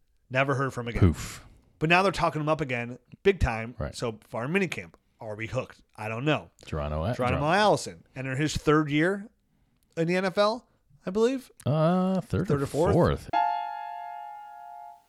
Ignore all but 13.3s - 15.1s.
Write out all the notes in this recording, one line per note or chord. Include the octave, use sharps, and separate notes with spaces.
F5 G#5 A5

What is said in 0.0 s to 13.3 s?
never heard from again. Poof. But now they're talking him up again, big time. Right. So far in minicamp, are we hooked? I don't know. Geronimo. Geronimo Allison, enter his third year in the NFL, I believe. Uh, third, Third or or fourth? fourth?